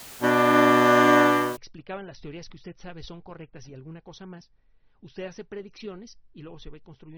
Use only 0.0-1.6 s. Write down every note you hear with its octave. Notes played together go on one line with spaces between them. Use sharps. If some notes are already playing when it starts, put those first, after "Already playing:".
B2 D4